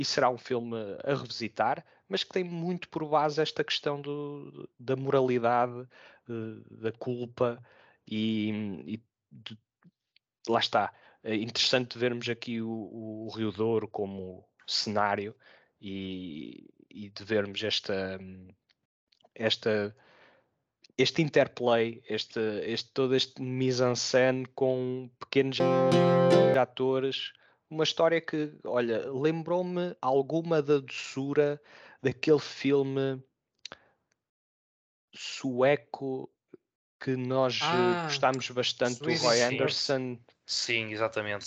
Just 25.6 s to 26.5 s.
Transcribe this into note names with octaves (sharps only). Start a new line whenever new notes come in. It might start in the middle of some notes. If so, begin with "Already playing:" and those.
Already playing: C3 F3 C4
C3 F3 C4
G3 F4 A4